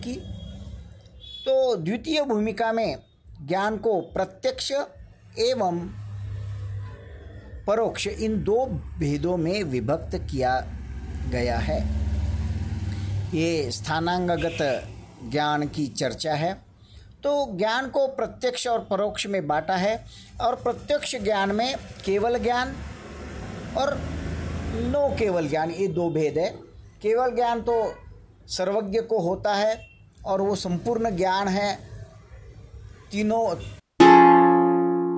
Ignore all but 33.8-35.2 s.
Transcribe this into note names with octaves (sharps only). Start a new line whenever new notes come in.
F3 C#4 G#4 A4